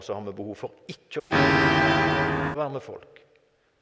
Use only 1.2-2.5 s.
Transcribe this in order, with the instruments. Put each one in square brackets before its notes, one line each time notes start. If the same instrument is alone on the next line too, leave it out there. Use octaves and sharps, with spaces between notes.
[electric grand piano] G1 D#2 C#3 [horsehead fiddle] E4 [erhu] G4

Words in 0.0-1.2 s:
så har vi behov for ikke